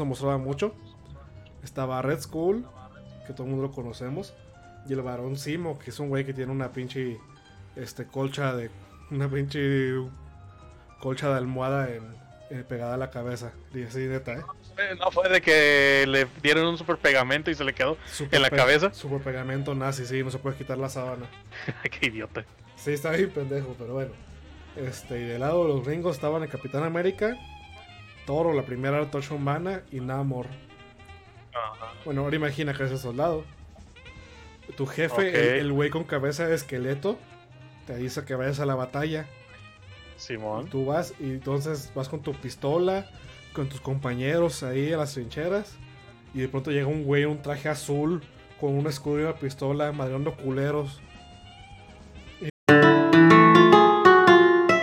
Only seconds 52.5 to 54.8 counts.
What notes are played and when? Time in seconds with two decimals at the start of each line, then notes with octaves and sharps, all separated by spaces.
52.69 D3
52.82 E4
53.13 E3
53.30 A3
53.55 F4
53.72 G#4
54.05 F#4
54.27 F4
54.69 E5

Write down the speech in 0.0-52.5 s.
mostraba mucho. Estaba Red Skull, que todo el mundo lo conocemos. Y el varón Simo, que es un güey que tiene una pinche este, colcha de. Una pinche colcha de almohada en, en- pegada a la cabeza. Y así, neta, ¿eh? Eh, No fue de que le dieron un super pegamento y se le quedó Super en la cabeza. Super pegamento nazi, sí, no se puede quitar la sábana. Qué idiota. Sí, está bien pendejo, pero bueno. Este, y del lado de los gringos estaban el Capitán América, Toro, la primera torcha humana y Namor. Bueno, ahora imagina que ese soldado. Tu jefe, el güey con cabeza de esqueleto, te dice que vayas a la batalla. Simón. Tú vas y entonces vas con tu pistola, con tus compañeros ahí en las trincheras. Y de pronto llega un güey en un traje azul con un escudo y una pistola, madreando culeros. Y,